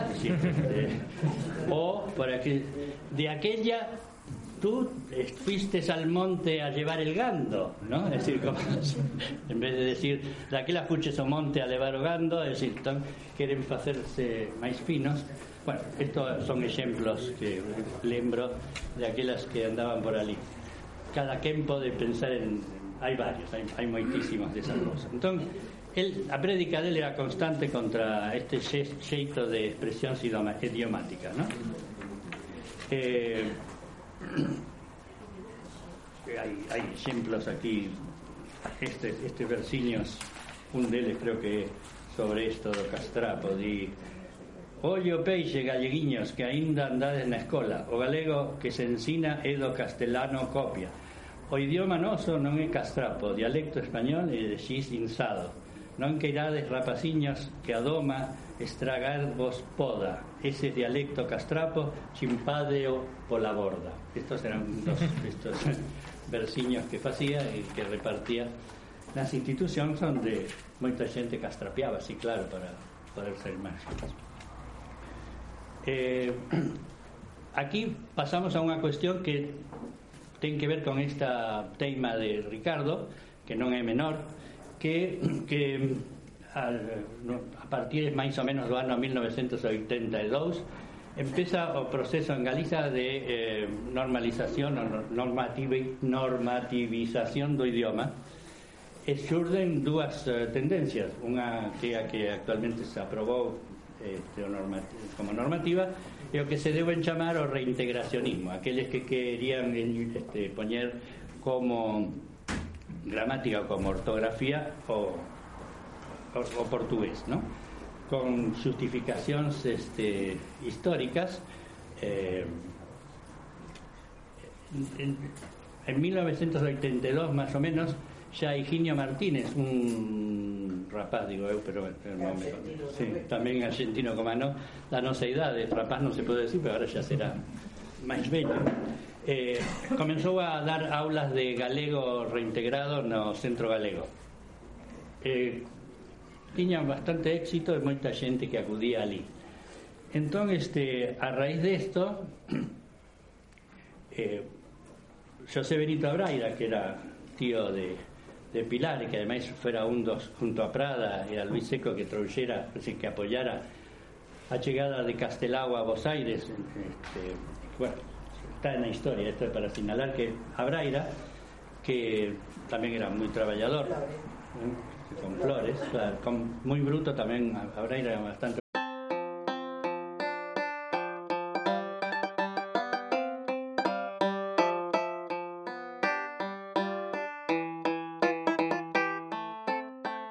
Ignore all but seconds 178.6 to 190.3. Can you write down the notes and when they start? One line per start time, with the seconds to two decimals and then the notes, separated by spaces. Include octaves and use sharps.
178.75 C4 A5
179.10 F3
179.48 C4
179.84 F3
180.20 D4
180.56 D4
180.93 F3 G5
181.30 F3
181.55 G5
181.66 G3 F5
182.02 G3 G5
182.12 A5
182.23 G5
182.38 G3 A5
182.57 G5
182.75 B3 F5
182.93 G5
183.12 C4 F5
183.48 C4
183.78 G5
183.85 G3 F5
184.21 G3
184.58 F3 E5
184.93 F3 E5
185.30 F3
185.67 B3
186.03 D4 G4
186.40 G3
186.76 G3 F4
187.13 D4
187.49 E3
187.85 E3
188.22 E3 F4
188.47 E4
188.59 E3
188.71 F4
188.95 E3 G4
189.32 A3
189.67 C4 A4
190.05 A3 G5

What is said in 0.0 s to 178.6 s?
Decir, este, o por aquí, de aquella tú fuiste al monte a llevar el gando, ¿no? Es decir, como, en vez de decir, de aquella fuches ao monte a llevar o gando, es decir, quieren hacerse más finos, Bueno, estos son exemplos que lembro de aquelas que andaban por ali. Cada quen pode pensar en... Hai varios, hai, hai moitísimos desas cosas. Entón, el, a prédica dele era constante contra este xeito de expresión idiomática, ¿no? Eh, hai exemplos aquí este, este versiños un deles creo que sobre isto do castrapo di Ollo peixe, galleguiños, que aínda andades na escola. O galego que se ensina é do castelano copia. O idioma noso non é castrapo, dialecto español e de xis insado. Non queirades rapaciños que a doma estragar vos poda. Ese dialecto castrapo chimpadeo pola borda. Estos eran dos estos versiños que facía e que repartía nas institucións onde moita xente castrapeaba, sí, claro, para poder ser máis. Eh, aquí pasamos a unha cuestión que ten que ver con esta teima de Ricardo, que non é menor, que, que al, a partir máis ou menos do ano 1982 Empeza o proceso en Galiza de eh, normalización normativi, normativización do idioma e xurden dúas eh, tendencias. Unha que a que actualmente se aprobou este, como normativa e o que se deben chamar o reintegracionismo aqueles que querían este, poñer como gramática como ortografía o o, o portugués, ¿no? Con justificacións este, históricas eh, en, en 1982 máis ou menos xa Higinio Martínez un rapaz digo eu, pero é o nome sí, tamén argentino como no. Da nosa idade, rapaz non se pode decir pero agora xa será máis velho eh, comenzou a dar aulas de galego reintegrado no centro galego. Eh, tiñan bastante éxito e moita xente que acudía ali entón este, a raíz desto eh, José Benito Abraira que era tío de de Pilar e que ademais fuera un dos junto a Prada e a Luis Seco que trouxera, que apoyara a chegada de Castelao a Bos Aires este, bueno, está na historia isto é para sinalar que Abraira que tamén era moi traballador eh, con flores claro, con, moi bruto tamén Abraira era bastante